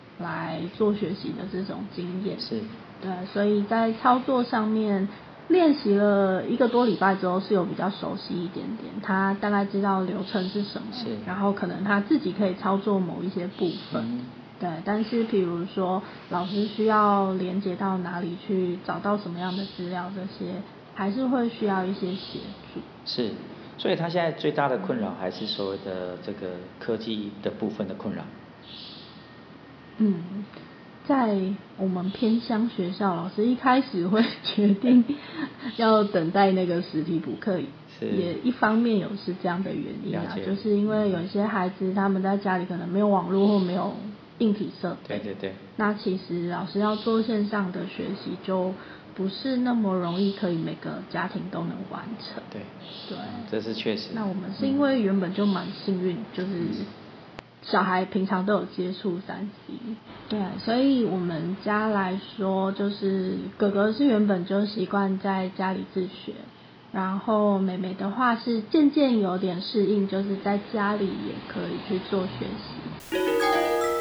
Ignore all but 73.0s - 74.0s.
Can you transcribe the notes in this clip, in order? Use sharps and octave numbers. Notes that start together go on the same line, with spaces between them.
E4 F#4 C#5
D#4 A#4
G5 G#5 D#6 G#6
F4 D#5 F5
A#4
E6 B6